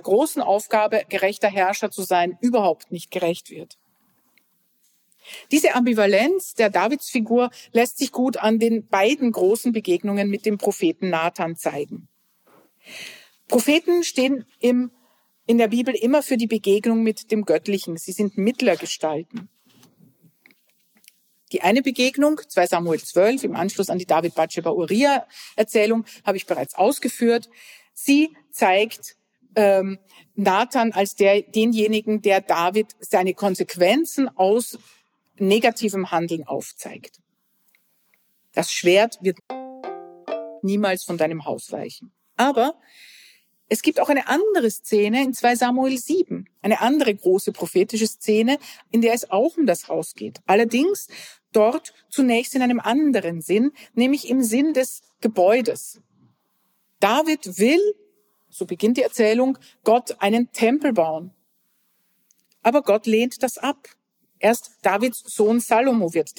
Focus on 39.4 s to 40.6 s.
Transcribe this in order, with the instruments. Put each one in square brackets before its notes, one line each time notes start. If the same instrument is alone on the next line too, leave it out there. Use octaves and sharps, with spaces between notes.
[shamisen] C4
F3 F#4 G4
D4 A#4 E5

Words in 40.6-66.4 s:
niemals von deinem Haus weichen. Aber es gibt auch eine andere Szene in 2 Samuel 7, eine andere große prophetische Szene, in der es auch um das Haus geht. Allerdings dort zunächst in einem anderen Sinn, nämlich im Sinn des Gebäudes. David will, so beginnt die Erzählung, Gott einen Tempel bauen. Aber Gott lehnt das ab. Erst Davids Sohn Salomo wird